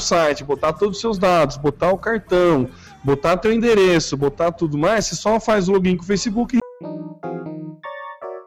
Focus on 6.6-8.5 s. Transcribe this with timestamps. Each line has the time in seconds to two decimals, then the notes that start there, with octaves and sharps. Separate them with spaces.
6.62 B4
6.81 E3 F#3 D4 D#4
7.23 E3 F3 C4 F#4 G#4 F5
7.46 D#3 F3 D#4
7.83 C#5 D5 A#5 C#6 A6
8.22 F#4 A#4 C#5 D5 E5